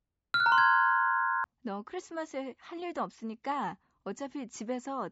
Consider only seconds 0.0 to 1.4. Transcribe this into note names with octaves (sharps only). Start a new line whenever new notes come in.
F6
F#6
A#5
C6
G#6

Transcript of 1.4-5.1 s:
너 크리스마스에 할 일도 없으니까 어차피 집에서